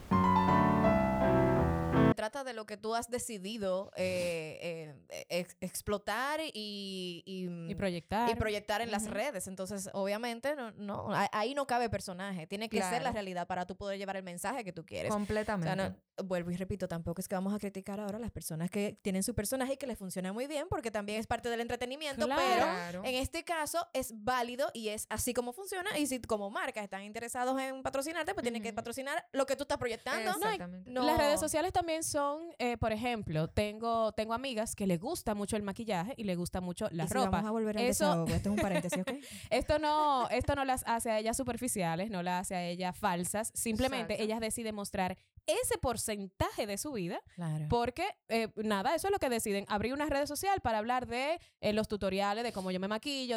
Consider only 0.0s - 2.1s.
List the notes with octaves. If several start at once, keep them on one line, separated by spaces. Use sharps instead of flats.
F#2 C6
B5
A5
D3 A3 B5
C2 E5
C3 F#3 C4 E4
E2
C3 E3 A3